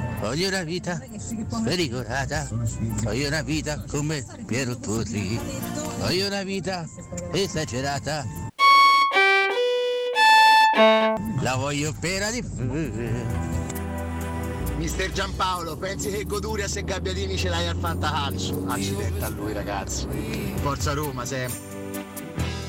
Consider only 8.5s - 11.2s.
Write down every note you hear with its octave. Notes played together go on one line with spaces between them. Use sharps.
C#6
G4
B4
A5
A3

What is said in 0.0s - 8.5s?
Voglio una vita sperigolata, voglio una vita come Piero Turri, voglio una vita esagerata,